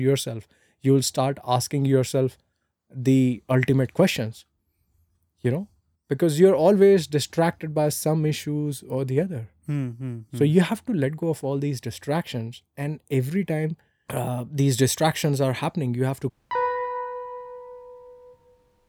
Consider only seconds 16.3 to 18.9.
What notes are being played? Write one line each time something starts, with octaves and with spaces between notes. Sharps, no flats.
B4 A#5 B5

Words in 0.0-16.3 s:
yourself? You'll start asking yourself the ultimate questions, you know, because you're always distracted by some issues or the other. Mhm. So you have to let go of all these distractions, and every time uh, these distractions are happening, you have to